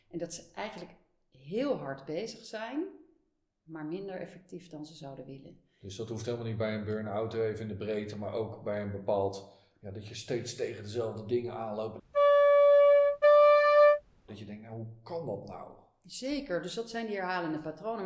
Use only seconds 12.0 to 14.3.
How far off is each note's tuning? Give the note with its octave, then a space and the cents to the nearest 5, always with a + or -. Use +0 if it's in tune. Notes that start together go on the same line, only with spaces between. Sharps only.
D5 -40
D5 +5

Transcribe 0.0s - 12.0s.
En dat ze eigenlijk heel hard bezig zijn, maar minder effectief dan ze zouden willen. Dus dat hoeft helemaal niet bij een burn-out even in de breedte, maar ook bij een bepaald, ja, dat je steeds tegen dezelfde dingen aanloopt.